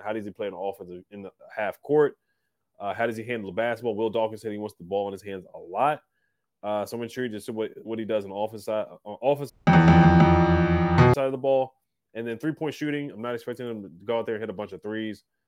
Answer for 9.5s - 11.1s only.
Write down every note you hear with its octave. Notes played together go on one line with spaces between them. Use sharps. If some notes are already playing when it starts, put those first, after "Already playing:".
F2
E2
F2
E2
F2
B2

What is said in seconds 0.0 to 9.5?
How does he play an offensive in the half court? Uh, how does he handle the basketball? Will Dawkins said he wants the ball in his hands a lot. Uh, so I'm intrigued to see what, what he does on offense side, on offense